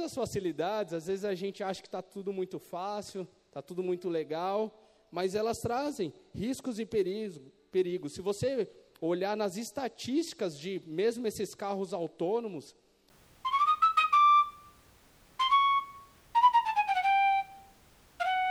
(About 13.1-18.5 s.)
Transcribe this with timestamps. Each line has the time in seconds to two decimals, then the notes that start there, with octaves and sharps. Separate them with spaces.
13.45 C6
13.52 C#6
13.59 D6
13.66 D#6
13.82 E6
13.97 D#6
14.12 D6
15.39 C6
15.50 C#6
16.35 A#5
16.42 B5
16.53 A#5
16.65 A5
16.76 G#5
16.88 G5
16.95 F#5
17.03 G5
18.20 F5
18.25 F#5